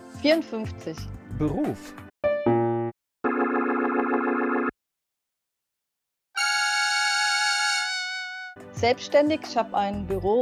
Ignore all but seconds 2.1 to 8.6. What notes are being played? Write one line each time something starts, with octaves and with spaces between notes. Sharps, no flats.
D5
A#2
B3 C#4 F4 G#4 A4
F#5 G#5 F6 C#7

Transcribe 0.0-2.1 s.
54. Beruf.